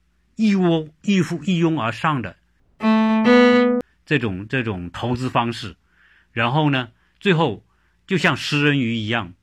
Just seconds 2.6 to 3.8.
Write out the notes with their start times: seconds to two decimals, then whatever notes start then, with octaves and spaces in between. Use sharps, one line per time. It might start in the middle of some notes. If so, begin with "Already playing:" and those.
2.81 A3
3.25 B3